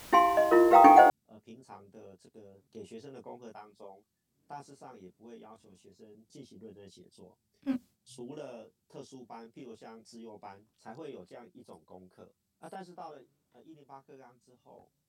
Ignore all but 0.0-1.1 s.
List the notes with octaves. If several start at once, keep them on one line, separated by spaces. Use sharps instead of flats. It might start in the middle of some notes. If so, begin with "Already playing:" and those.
E4 G4 F5 G#5 C6
D#5
E4 F4 A#4
G4 B4 F5 G5 A#5 D#6
D4 D#4 A4 G5 G#5 C#6
C5 D#5 F#5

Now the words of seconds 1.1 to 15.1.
呃平常的这个给学生的功课当中。大致上也不会要求学生进行论证写作，除了特殊班，譬如像资优班，才会有这样一种功课啊。但是到了呃一零八课纲之后，